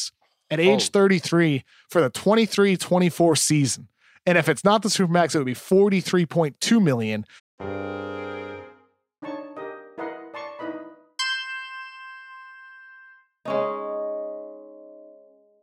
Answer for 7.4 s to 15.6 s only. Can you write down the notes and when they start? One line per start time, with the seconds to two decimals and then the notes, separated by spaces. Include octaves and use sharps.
7.60 G2 C4 G#4 A#4
9.22 D4 D#4 C#5 A5 C#6
9.57 G4 A#4 D#5
9.98 E4 A#4 B4 D#5 F#5 C6
10.34 D5 A5 C6 C#6
10.59 D#4 E4 B4 D#5 B5
11.19 C6 G6 E7
13.45 G#3 C#4 D#4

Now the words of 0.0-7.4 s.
at age 33 for the 23 24 season. And if it's not the Supermax, it would be 43.2 million